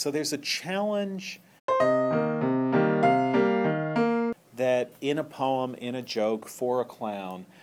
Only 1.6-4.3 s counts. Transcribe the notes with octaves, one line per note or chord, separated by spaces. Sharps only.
C5
C3 D#5
D#3 A#3
C3
D#3 G3 A#3
C3 F5
G3 A#3
D#3
A#3